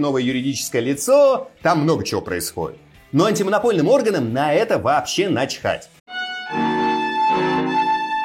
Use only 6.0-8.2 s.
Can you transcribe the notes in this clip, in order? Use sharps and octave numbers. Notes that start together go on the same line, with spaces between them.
F#5
D#3 F#3 A#3 C#4 A5
D#3 F#3 C4
A5